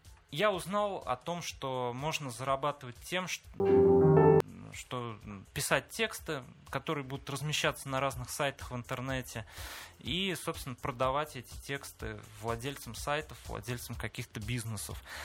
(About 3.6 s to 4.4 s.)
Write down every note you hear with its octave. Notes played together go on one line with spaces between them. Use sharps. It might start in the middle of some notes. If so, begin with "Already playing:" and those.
Already playing: G2 G3
F2
F2
D#3
G3 A4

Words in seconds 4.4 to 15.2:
что писать тексты, которые будут размещаться на разных сайтах в интернете, и, собственно, продавать эти тексты владельцам сайтов, владельцам каких-то бизнесов.